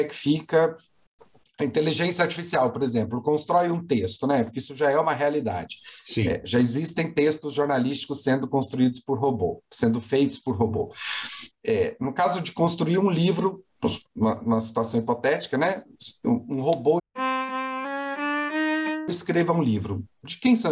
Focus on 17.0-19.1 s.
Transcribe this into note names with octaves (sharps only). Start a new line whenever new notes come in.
C4
C4
C#4
D4
D#4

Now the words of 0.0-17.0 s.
que fica a inteligência artificial, por exemplo, constrói um texto, né? Porque isso já é uma realidade. É, já existem textos jornalísticos sendo construídos por robô, sendo feitos por robô. É, no caso de construir um livro, uma, uma situação hipotética, né? Um, um, robô